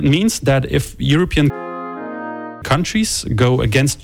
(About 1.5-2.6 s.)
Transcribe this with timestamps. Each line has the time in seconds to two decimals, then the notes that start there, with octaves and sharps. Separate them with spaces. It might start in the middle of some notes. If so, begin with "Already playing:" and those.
Already playing: F3 C4 F4 G#4
1.96 A#2 A#3 D#4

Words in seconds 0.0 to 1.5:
means that if European